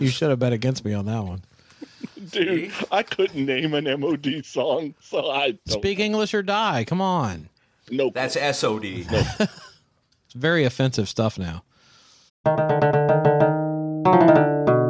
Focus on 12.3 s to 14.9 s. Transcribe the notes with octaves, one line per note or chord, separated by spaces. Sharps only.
D#3
D#3
D3
D3
D3
D#3
D3
D#3
F#3
F3
E3
D#3
D3
B2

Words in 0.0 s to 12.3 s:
You should have bet against me on that one. Dude, I couldn't name an MOD song, so I don't. speak English or die. Come on. No, that's SOD. No. it's very offensive stuff now.